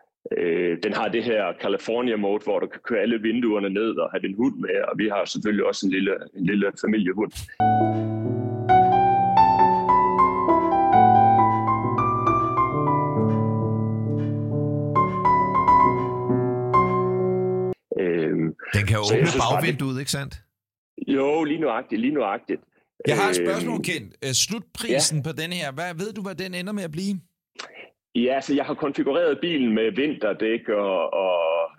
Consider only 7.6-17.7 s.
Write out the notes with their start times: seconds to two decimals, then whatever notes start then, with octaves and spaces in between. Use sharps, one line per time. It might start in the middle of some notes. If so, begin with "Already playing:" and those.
Already playing: A2 D4 F#5
7.80 E4
8.25 B2
8.69 F#3 F#5
8.92 G5
9.15 F#3
9.37 A5
9.59 F#3 A5
9.89 B5
10.04 F#3
10.18 C6
10.48 E4 B5
10.71 G5
10.93 A2 F#5
11.15 G5
11.38 E4 B5
11.67 C6
11.83 B2
11.98 D6
12.27 E4 D6
12.57 C6
12.72 D3
12.87 B5
13.16 A2
13.62 A2
14.06 D3
14.51 D3
14.96 F#3 C6
15.25 B5
15.40 F#3
15.55 C6
15.68 B5
15.80 C6
15.85 B2
16.29 B2
16.74 F#3 C6
17.19 F#3